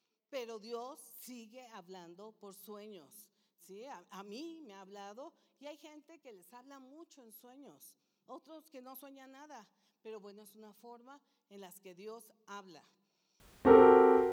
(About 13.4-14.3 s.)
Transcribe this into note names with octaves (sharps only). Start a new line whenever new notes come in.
C4 F#4 G4 A4 A#4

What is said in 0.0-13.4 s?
Pero Dios sigue hablando por sueños. ¿sí? A, mí me ha hablado y hay gente que les habla mucho en sueños. Otros que no sueñan nada. Pero bueno, es una forma en la que Dios habla.